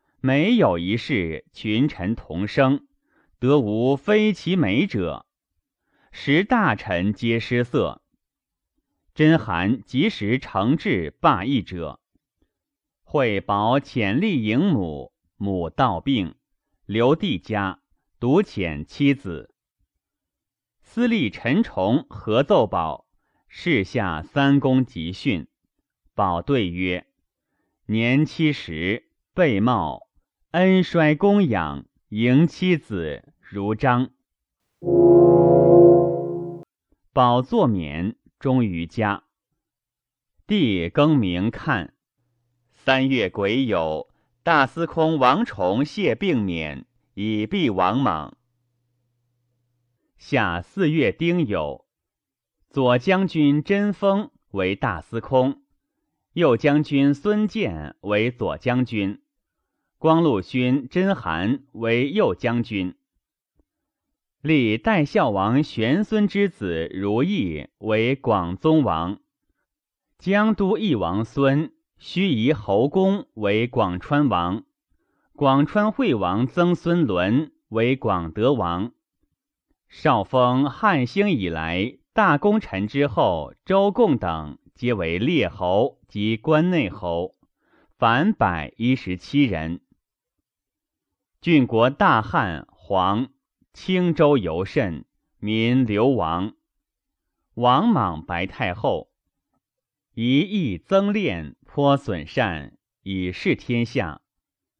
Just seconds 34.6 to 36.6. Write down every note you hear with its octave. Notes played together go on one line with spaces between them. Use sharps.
E2 C#3 E3 F4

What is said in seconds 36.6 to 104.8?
宝作免，终于家。帝更名看。三月癸酉，大司空王崇谢病免，以避王莽。夏四月丁酉，左将军甄封为大司空，右将军孙建为左将军，光禄勋甄邯为右将军。立代孝王玄孙之子如意为广宗王，江都义王孙须夷侯公为广川王，广川惠王曾孙伦为广德王。少封汉兴以来大功臣之后，周贡等皆为列侯及关内侯，凡百一十七人。郡国大汉黄。青州尤甚，民流亡。王莽白太后，一意增练，颇损善，以示天下。